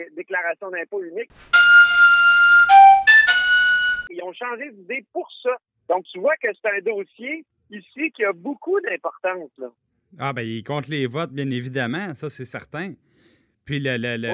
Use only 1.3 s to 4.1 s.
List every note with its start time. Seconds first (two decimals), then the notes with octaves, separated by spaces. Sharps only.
1.53 F6
2.69 G5
3.07 A6
3.27 F#6